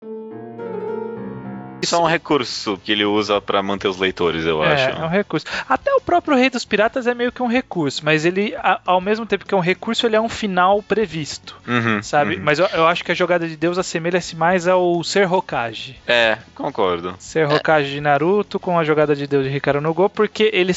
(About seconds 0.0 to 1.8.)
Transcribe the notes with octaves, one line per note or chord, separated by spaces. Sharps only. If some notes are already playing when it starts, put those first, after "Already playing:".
A3
A#2
F#3 A#4
A4
G#4
A4
A3 A#4
C2
C2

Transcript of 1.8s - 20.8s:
É só isso... um recurso que ele usa para manter os leitores, eu é, acho. É um recurso. Até o próprio Rei dos Piratas é meio que um recurso, mas ele, ao mesmo tempo que é um recurso, ele é um final previsto. Uhum, sabe? Uhum. Mas eu, eu, acho que a jogada de Deus assemelha-se mais ao Ser Hokage. É, concordo. Ser Hokage de Naruto com a jogada de Deus de Hikaru no Go, porque eles